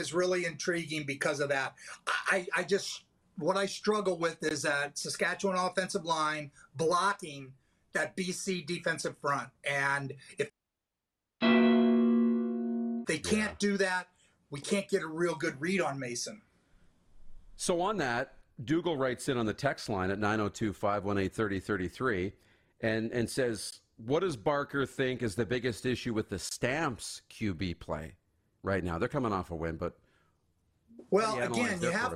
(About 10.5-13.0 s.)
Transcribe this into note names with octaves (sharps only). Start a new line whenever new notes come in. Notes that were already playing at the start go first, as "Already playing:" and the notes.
A#3 F4 F#4 B4 E5